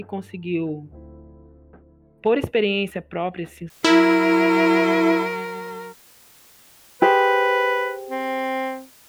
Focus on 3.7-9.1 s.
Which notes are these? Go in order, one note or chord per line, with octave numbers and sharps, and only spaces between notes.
F#3 E4 A#4
G4 G#4 B4 C5
C4